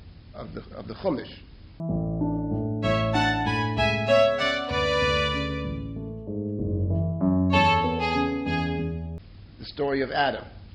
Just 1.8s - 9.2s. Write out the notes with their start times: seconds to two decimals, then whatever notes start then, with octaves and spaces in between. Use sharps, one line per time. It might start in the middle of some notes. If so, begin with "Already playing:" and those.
Already playing: E3
1.89 A1
2.21 D4
2.51 A2
2.83 A1 C#5 E5
3.14 D4 F#5 A5
3.46 A2 G#5 B5
3.77 C#2 E5 G#5
4.08 B3 C#5 E5
4.39 C#3 D5 F#5
4.70 D2 B4 D5
5.02 D2
5.33 C#3
5.65 A1
5.96 A3
6.27 G#2
6.59 F#1
6.90 E3
7.21 F#2
7.52 E2 A4 C#5
7.84 B3
8.00 G#4
8.15 C#3
8.46 E2 G#4
8.78 E2